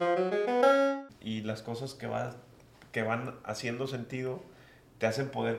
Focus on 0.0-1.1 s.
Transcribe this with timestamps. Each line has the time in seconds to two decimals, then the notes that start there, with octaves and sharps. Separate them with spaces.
0.01 F3
0.16 F#3
0.31 G#3
0.47 B3
0.63 C#4